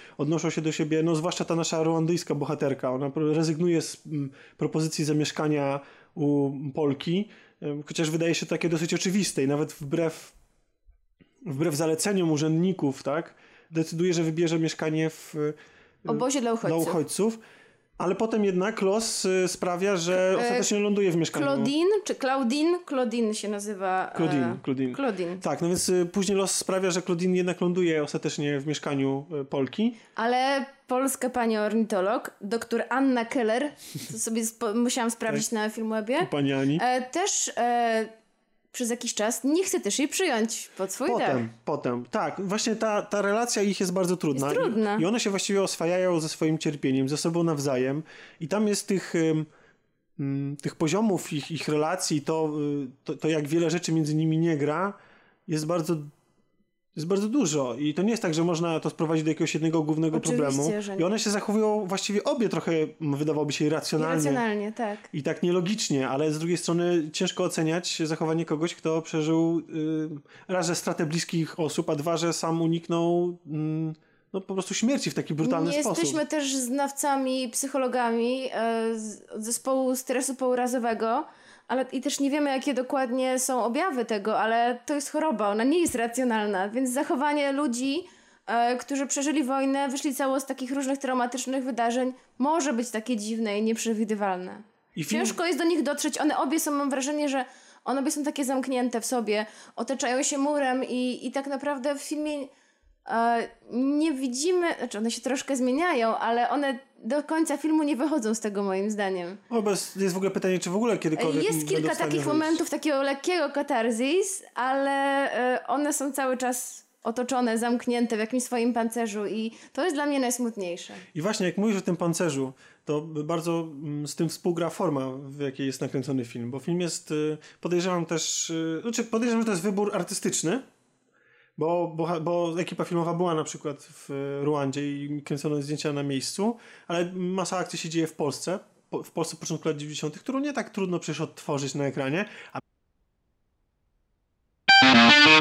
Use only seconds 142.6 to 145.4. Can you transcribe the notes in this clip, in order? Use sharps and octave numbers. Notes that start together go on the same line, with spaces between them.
G5
C3
A#2
D4
D#3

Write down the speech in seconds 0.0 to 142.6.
odnoszą się do siebie, no zwłaszcza ta nasza ruandyjska bohaterka, ona rezygnuje z mm, propozycji zamieszkania u Polki, chociaż wydaje się takie dosyć oczywiste i nawet wbrew, wbrew zaleceniom urzędników, tak, decyduje, że wybierze mieszkanie w Obozie dla uchodźców. dla uchodźców. Ale potem jednak los y, sprawia, że ostatecznie ląduje w mieszkaniu. Claudine, czy Claudine? Claudine się nazywa. e, Claudine, Claudine. Claudine. Tak, no więc y, później los sprawia, że Claudine jednak ląduje ostatecznie w mieszkaniu y, Polki. Ale polska pani ornitolog, doktor Anna Keller, to sobie spo- musiałam sprawdzić na Filmwebie, Pani Ani. e, też e, przez jakiś czas nie chce też jej przyjąć pod swój dach. Potem, potem. Tak, właśnie ta, ta relacja ich jest bardzo trudna. Jest trudna. I, I one się właściwie oswajają ze swoim cierpieniem, ze sobą nawzajem. I tam jest tych, ym, ym, tych poziomów ich, ich relacji, to, y, to, to jak wiele rzeczy między nimi nie gra, jest bardzo jest bardzo dużo i to nie jest tak, że można to sprowadzić do jakiegoś jednego głównego Oczywiście, problemu. I one się zachowują właściwie obie trochę, wydawałoby się, irracjonalnie. Irracjonalnie, tak. I tak nielogicznie, ale z drugiej strony ciężko oceniać zachowanie kogoś, kto przeżył y, raz, że stratę bliskich osób, a dwa, że sam uniknął mm, no, po prostu śmierci w taki brutalny Nie sposób. jesteśmy też znawcami, psychologami z od zespołu stresu pourazowego, ale i też nie wiemy, jakie dokładnie są objawy tego, ale to jest choroba, ona nie jest racjonalna, więc zachowanie ludzi, e, którzy przeżyli wojnę, wyszli cało z takich różnych traumatycznych wydarzeń, może być takie dziwne i nieprzewidywalne. I film- Ciężko jest do nich dotrzeć. One obie są, mam wrażenie, że one obie są takie zamknięte w sobie, otaczają się murem i, i tak naprawdę w filmie nie widzimy, znaczy one się troszkę zmieniają, ale one do końca filmu nie wychodzą z tego moim zdaniem. O, bez, jest w ogóle pytanie, czy w ogóle kiedykolwiek Jest kilka takich wyjść. momentów takiego lekkiego katarzis, ale e, one są cały czas otoczone, zamknięte w jakimś swoim pancerzu i to jest dla mnie najsmutniejsze. I właśnie jak mówisz o tym pancerzu, to bardzo mm, z tym współgra forma, w jakiej jest nakręcony film, bo film jest, y, podejrzewam też, y, znaczy podejrzewam, że to jest wybór artystyczny, bo, bo, bo ekipa filmowa była na przykład w Ruandzie i kręcono zdjęcia na miejscu, ale masa akcji się dzieje w Polsce, po- w Polsce początku lat 90., którą nie tak trudno przecież odtworzyć na ekranie, a